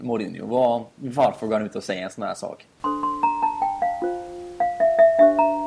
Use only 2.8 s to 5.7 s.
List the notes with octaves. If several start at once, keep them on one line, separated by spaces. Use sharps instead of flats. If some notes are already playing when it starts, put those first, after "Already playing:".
D4 A4 C5 C6
C6
A#5
A5
G5
F5
F4 C5
F5
E5
E5
D4 G4 C5 E5
A#5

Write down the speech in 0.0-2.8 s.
Mourinho, vad, varför går han ut och säger en sån här sak?